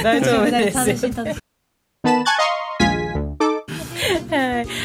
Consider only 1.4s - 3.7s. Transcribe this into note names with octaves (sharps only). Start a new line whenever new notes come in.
D#3 B3 B4 A5 B5 E7
G#5 A5 C#6 F#6 G#6 A6
D#5 F5 A#5 C6 C#6
A#1 D#2 G#3 F4 G#5 B6
D2
D#4 A4 D6